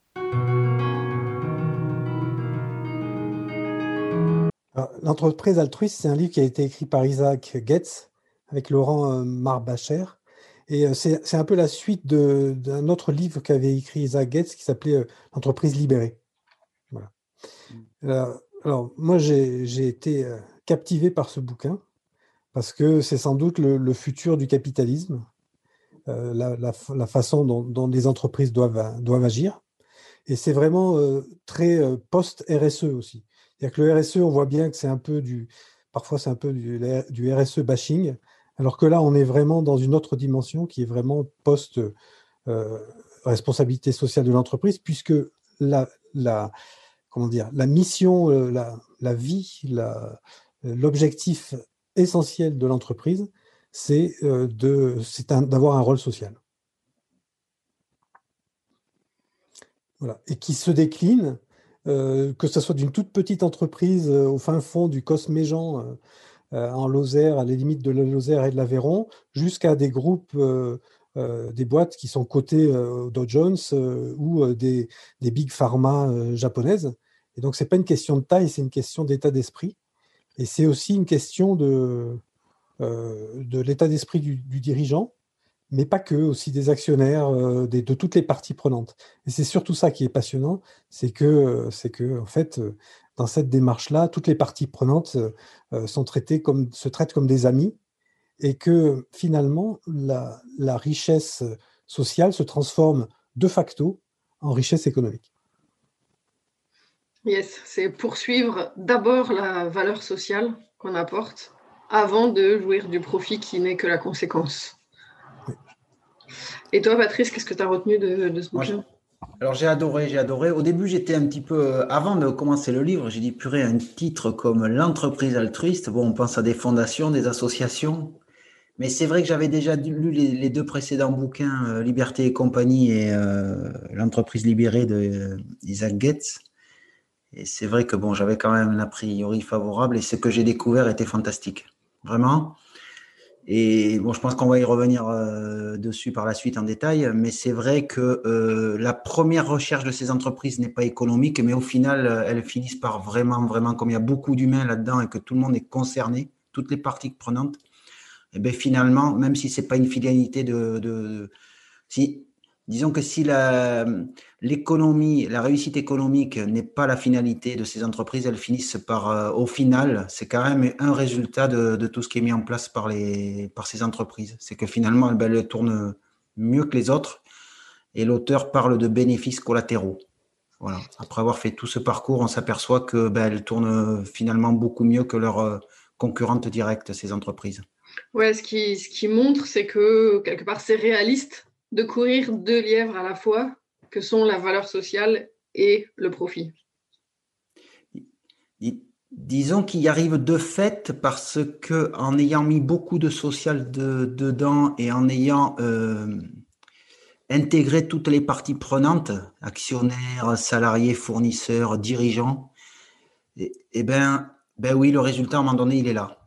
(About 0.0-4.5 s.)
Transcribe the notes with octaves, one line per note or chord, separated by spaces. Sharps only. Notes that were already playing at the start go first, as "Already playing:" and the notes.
F#4
B2
F#4
A#3
C#4
C#4
B2
B2
D#3
D#3
D#3
D#3
E4
D#3
A#3
D#3
D#4
D#4
G#3
G#3
G#3
D#4
G#4
G#4
C#4
E3
G#3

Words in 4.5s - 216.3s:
L'entreprise altruiste, c'est un livre qui a été écrit par Isaac Getz avec Laurent Marbacher et euh, c'est un peu la suite d'un autre livre qu'avait écrit Isaac Getz qui s'appelait euh, L'entreprise libérée. Voilà. Mm. Alors, moi, j'ai été euh, captivé par ce bouquin parce que c'est sans doute le, futur du capitalisme, la, façon dont, les entreprises doivent, doivent agir. Et c'est vraiment très post-RSE aussi. C'est-à-dire que le RSE, on voit bien que c'est un peu du, parfois c'est un peu du, du RSE bashing. Alors que là, on est vraiment dans une autre dimension qui est vraiment post-responsabilité euh, sociale de l'entreprise, puisque la, comment dire, la mission, euh, la, vie, l'objectif essentiel de l'entreprise, c'est euh, d'avoir un rôle social. Voilà. Et qui se décline, que ce soit d'une toute petite entreprise au fin fond du Cosméjean, en Lozère, à la limite de la Lozère et de l'Aveyron, jusqu'à des groupes, euh, euh, des boîtes qui sont cotées au Dow Jones ou des, big pharma japonaises. Et donc, ce n'est pas une question de taille, c'est une question d'état d'esprit. Et c'est aussi une question de, de l'état d'esprit du, dirigeant, mais pas que, aussi des actionnaires, de toutes les parties prenantes. Et c'est surtout ça qui est passionnant, c'est que, c'est que, en fait, dans cette démarche-là, toutes les parties prenantes euh, euh, sont traitées comme, se traitent comme des amis et que finalement, la, richesse sociale se transforme de facto en richesse économique. Yes, c'est poursuivre d'abord la valeur sociale qu'on apporte avant de jouir du profit qui n'est que la conséquence. Et toi, Patrice, qu'est-ce que tu as retenu de, ce bouquin? Alors j'ai adoré, j'ai adoré. Au début, j'étais un petit peu, euh, avant de commencer le livre, j'ai dit purée, un titre comme l'entreprise altruiste. Bon, on pense à des fondations, des associations, mais c'est vrai que j'avais déjà lu les, deux précédents bouquins, euh, Liberté et compagnie et euh, l'entreprise libérée de Isaac Getz. Et c'est vrai que bon, j'avais quand même un a priori favorable et ce que j'ai découvert était fantastique, vraiment. Et bon, je pense qu'on va y revenir euh, dessus par la suite en détail, mais c'est vrai que euh, la première recherche de ces entreprises n'est pas économique, mais au final, euh, elles finissent par vraiment, vraiment, comme il y a beaucoup d'humains là-dedans et que tout le monde est concerné, toutes les parties prenantes, et eh bien finalement, même si c'est pas une finalité de, de si Disons que si l'économie, la, réussite économique n'est pas la finalité de ces entreprises, elles finissent par, euh, au final, c'est quand même un résultat de, tout ce qui est mis en place par, les, par ces entreprises. C'est que finalement, ben, elles tournent mieux que les autres et l'auteur parle de bénéfices collatéraux. Voilà. Après avoir fait tout ce parcours, on s'aperçoit que ben, elles tournent finalement beaucoup mieux que leurs euh, concurrentes directes, ces entreprises. Ouais, ce qui, ce qui montre, c'est que quelque part, c'est réaliste de courir deux lièvres à la fois, que sont la valeur sociale et le profit Disons qu'il y arrive de fait parce que en ayant mis beaucoup de social dedans et en ayant euh, intégré toutes les parties prenantes, actionnaires, salariés, fournisseurs, dirigeants, et, eh, eh ben, ben oui, le résultat à un moment donné, il est là.